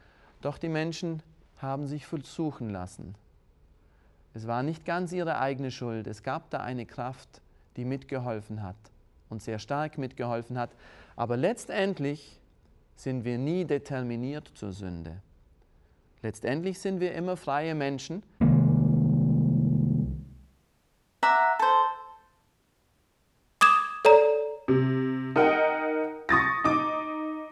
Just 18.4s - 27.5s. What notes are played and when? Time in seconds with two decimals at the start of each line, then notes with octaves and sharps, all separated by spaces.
18.41 C2 D#3 G#3 A#3
21.23 E5 F#5 A#5 D6
21.59 A4 C5
23.61 D6 D#6 G#6 E7
24.05 A4 C#5 D5 A#5
24.68 C3
25.36 D#4 A#4 D#5 F#5 G5
26.29 C#6 D#6 A6 A#6
26.64 D#4 D6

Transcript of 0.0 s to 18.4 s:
Doch die Menschen haben sich versuchen lassen. Es war nicht ganz ihre eigene Schuld. Es gab da eine Kraft, die mitgeholfen hat und sehr stark mitgeholfen hat. Aber letztendlich sind wir nie determiniert zur Sünde. Letztendlich sind wir immer freie Menschen,